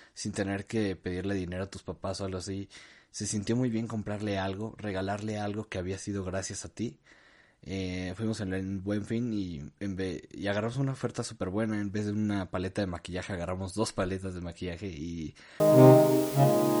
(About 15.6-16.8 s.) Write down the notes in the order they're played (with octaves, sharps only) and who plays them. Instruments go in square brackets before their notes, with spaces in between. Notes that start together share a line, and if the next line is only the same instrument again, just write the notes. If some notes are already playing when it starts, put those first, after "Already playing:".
Already playing: [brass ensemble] D#3 G#3 D#4
[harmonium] C3
[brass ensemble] A#2 G#3 D#4 [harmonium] C#3